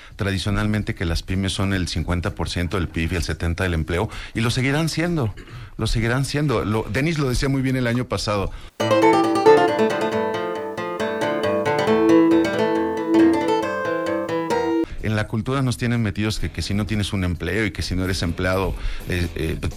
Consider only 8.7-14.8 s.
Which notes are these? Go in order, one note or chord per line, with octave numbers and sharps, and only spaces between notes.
A2 D5
C5
E3 A4
G4
G2 G4
G4
D3 F3 A4
F4
G2 D4
A3
D3 F3 G3
A3
G2 A3
F3
G2
F3
G2 A3
D3 F3
G2
D3 F3
G3
E2 A3
E3
E2 A3
G3
E3
A3
F2
E3
A3
F2 A#3
D4
E3
A4
G2 C5
E3
G2
E3
E2 A#4